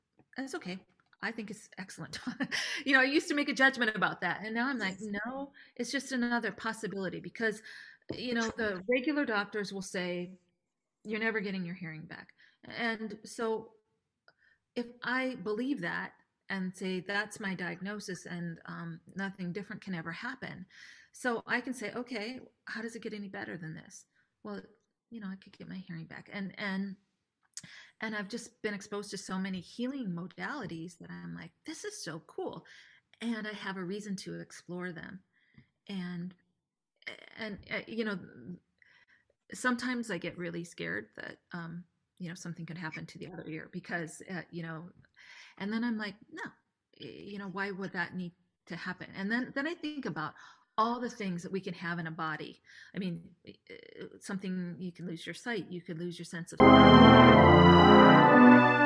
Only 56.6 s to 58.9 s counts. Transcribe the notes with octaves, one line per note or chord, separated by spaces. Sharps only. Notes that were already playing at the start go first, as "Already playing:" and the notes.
Already playing: E2 C3 G#3 C4 C6
E2 B2 A3 C4
F2 D3 F3 B5
D3 F3 G#3 C4
B2 B3 D4 A5
D4